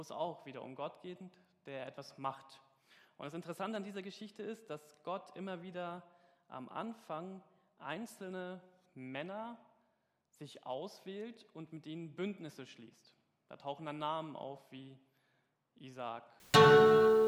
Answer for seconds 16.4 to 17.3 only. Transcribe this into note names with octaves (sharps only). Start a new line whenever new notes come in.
A3 F#4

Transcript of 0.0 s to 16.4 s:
es auch wieder um Gott geht, der etwas macht. Und das Interessante an dieser Geschichte ist, dass Gott immer wieder am Anfang einzelne Männer sich auswählt und mit ihnen Bündnisse schließt. Da tauchen dann Namen auf wie Isaac